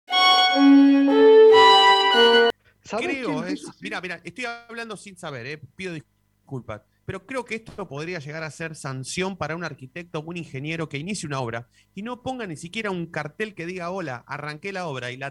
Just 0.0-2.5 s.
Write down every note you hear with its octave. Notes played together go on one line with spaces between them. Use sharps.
F#5 C#6
C#4
A4
G4 B5
A#3 F#6